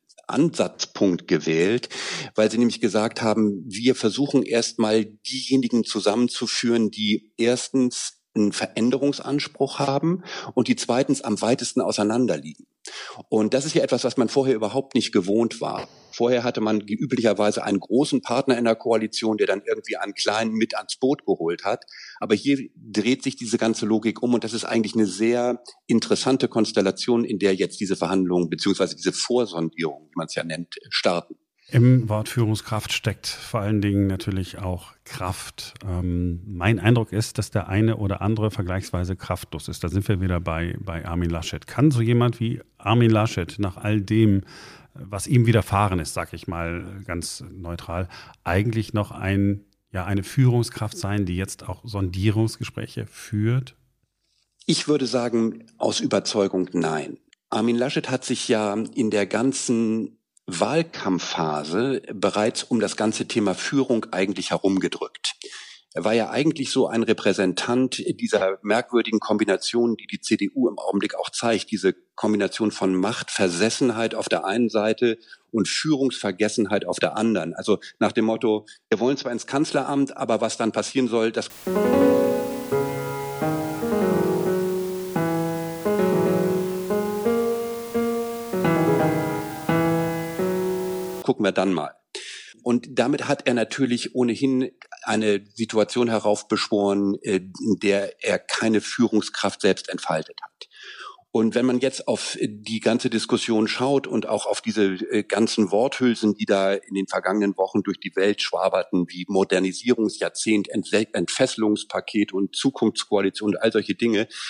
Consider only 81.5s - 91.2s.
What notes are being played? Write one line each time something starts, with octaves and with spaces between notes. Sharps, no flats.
F#3
G#3
B3
C#4
B3
C#3
D#3
A#3
G#3
F#3
E3
F#3
E3
G#3
F#3
E3
F#3
G#3
A#3
A#3
F#3
E3
D#3
C#3
D#3
E3
F#3